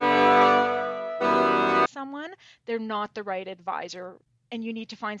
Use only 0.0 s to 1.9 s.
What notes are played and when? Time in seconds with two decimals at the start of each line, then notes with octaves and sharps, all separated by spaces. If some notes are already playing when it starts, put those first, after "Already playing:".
Already playing: G2 D3 G3 B3
0.10 E5
0.26 E5
0.40 D5
0.56 E5
1.20 F#2 E3 G3 B3
1.67 F#5